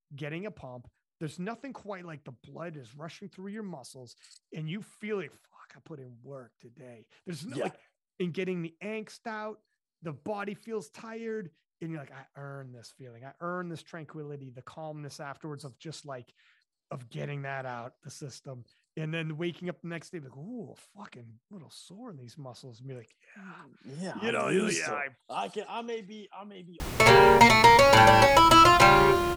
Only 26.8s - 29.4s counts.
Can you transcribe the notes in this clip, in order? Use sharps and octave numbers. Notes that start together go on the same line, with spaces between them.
A3
C#3 G3 A#3
A#3
A3
A#3
C#4
A2 G3 D4
D4
C#4
E4
E4
F4
C#3 G3 F4